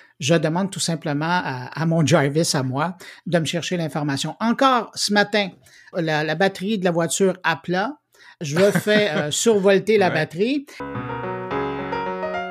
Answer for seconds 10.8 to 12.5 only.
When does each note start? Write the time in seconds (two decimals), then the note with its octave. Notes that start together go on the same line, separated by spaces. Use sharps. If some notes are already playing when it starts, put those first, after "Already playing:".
Already playing: C#2 B4
10.95 B2
11.09 A#4
11.23 F#3
11.51 C#2 G#4
11.79 F#3
11.92 A#4
12.06 F#3
12.23 D#5
12.34 F5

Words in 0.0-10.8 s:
Je demande tout simplement à, mon Jarvis, à moi, de me chercher l'information. Encore ce matin, la, la batterie de la voiture à plat, je fais euh, survolter la batterie.